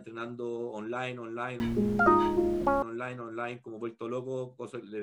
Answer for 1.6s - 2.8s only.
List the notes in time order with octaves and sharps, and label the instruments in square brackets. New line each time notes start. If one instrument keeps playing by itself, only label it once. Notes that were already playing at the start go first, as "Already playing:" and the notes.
Already playing: [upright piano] A#2
G#3
[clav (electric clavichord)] F5
[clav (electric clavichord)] D#4 D#5 [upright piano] F4
[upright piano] F4
[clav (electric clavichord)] C#4